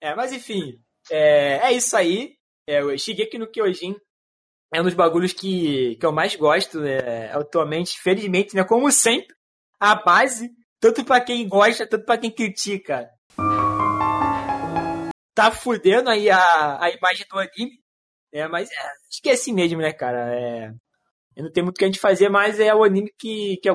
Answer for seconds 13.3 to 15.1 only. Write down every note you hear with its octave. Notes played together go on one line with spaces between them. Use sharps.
G#2 D6
C#6
G#3 C6
A5
C#4 A5
G#5
E3
G#5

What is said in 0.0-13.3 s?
É, mas enfim, é, é isso aí. É, o Shigeki no Kyojin é um dos bagulhos que, que eu mais gosto, né, atualmente, felizmente, né, como sempre, a base, tanto pra quem gosta, tanto pra quem critica,